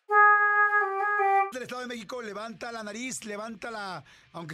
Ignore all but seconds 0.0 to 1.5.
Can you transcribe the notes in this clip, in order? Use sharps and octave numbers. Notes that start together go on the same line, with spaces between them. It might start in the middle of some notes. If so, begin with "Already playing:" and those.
G#4
G4
G#4
G4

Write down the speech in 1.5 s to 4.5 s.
del Estado de México? Levanta la nariz, levanta la, aunque